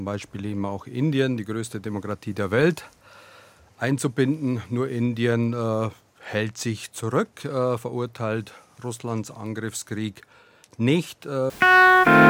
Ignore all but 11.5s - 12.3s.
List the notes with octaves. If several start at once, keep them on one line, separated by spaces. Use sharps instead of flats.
F#4
D#3 A3 C4 F4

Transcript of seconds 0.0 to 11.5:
Beispiel eben auch Indien, die größte Demokratie der Welt, einzubinden. Nur Indien äh, hält sich zurück, verurteilt Russlands Angriffskrieg nicht,